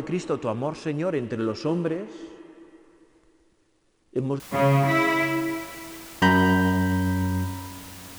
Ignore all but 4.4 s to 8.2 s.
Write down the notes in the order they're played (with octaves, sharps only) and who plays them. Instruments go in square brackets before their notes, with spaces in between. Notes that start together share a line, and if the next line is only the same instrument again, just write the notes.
[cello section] C#3
E4
[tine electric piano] F#2 A#5 B5 G6